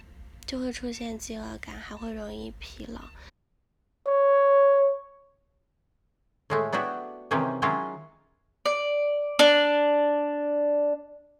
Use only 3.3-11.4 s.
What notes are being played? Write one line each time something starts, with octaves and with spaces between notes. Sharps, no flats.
C#5
A2 G#3 A3
B3 D4 E4 F#4 G4
C3 D#3 E3 G#3 C#4 G4
D#3 F#3 G#3 C#4 E4 F4
D5
D4